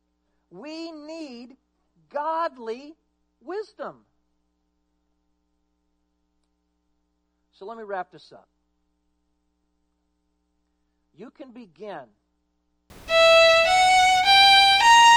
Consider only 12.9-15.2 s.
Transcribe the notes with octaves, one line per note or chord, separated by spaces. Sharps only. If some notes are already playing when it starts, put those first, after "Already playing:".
E5
F#5
G5
A#5